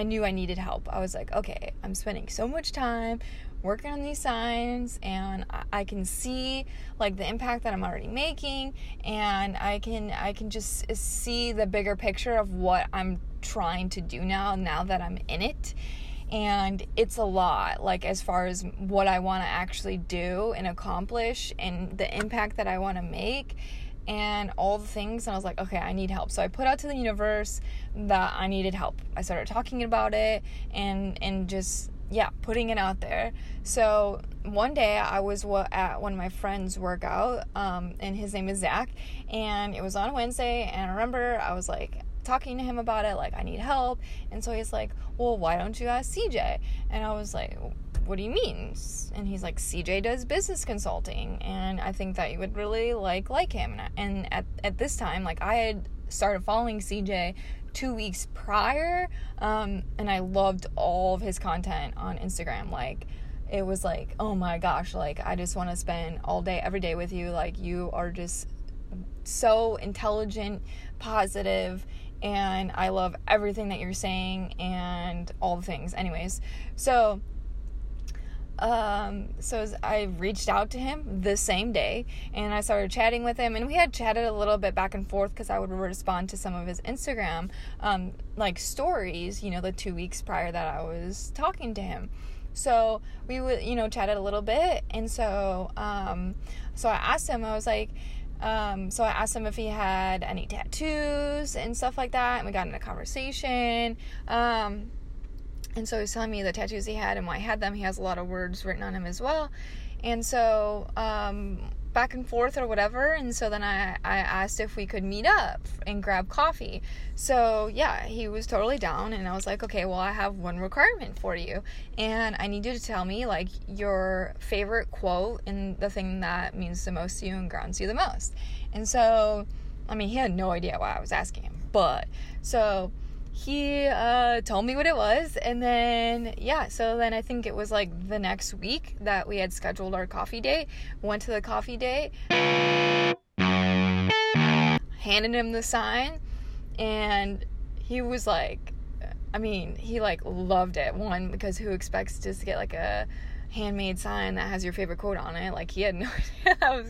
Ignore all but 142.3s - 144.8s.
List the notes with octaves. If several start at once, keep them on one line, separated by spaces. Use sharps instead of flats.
F4 B4
F#2
A4
D#2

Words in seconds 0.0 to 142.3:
knew I needed help. I was like, okay, I'm spending so much time working on these signs and I can see like the impact that I'm already making and I can I can just see the bigger picture of what I'm trying to do now now that I'm in it and it's a lot like as far as what I want to actually do and accomplish and the impact that I want to make and all the things. And I was like, okay, I need help. So I put out to the universe that I needed help. I started talking about it and and just yeah, putting it out there. So one day I was at one of my friends' workout, um, and his name is Zach, and it was on Wednesday. And I remember I was like, talking to him about it, like, I need help. And so he's like, Well, why don't you ask CJ? And I was like, What do you mean? And he's like, CJ does business consulting, and I think that you would really like like him. And at, at this time, like, I had started following CJ two weeks prior, um, and I loved all of his content on Instagram. Like, it was like, oh my gosh, like, I just want to spend all day, every day with you. Like, you are just so intelligent, positive, and I love everything that you're saying and all the things. Anyways, so um, so I reached out to him the same day and I started chatting with him and we had chatted a little bit back and forth because I would respond to some of his Instagram um, like stories, you know, the two weeks prior that I was talking to him. So we would, you know, chatted a little bit and so um, so I asked him, I was like, um, so I asked him if he had any tattoos and stuff like that, and we got in a conversation. Um, and so he's telling me the tattoos he had and why he had them. He has a lot of words written on him as well. And so um, back and forth or whatever. And so then I, I asked if we could meet up and grab coffee. So yeah, he was totally down. And I was like, okay, well, I have one requirement for you. And I need you to tell me like your favorite quote and the thing that means the most to you and grounds you the most. And so, I mean, he had no idea why I was asking him. But so he uh, told me what it was and then yeah so then i think it was like the next week that we had scheduled our coffee date went to the coffee date